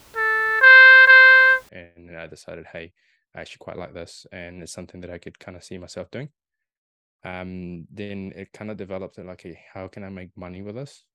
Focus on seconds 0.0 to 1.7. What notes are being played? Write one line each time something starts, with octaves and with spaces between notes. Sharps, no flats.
A4
C5
C5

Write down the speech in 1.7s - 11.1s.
and i decided hey i actually quite like this and it's something that i could kind of see myself doing um, then it kind of developed it like, how can I make money with this?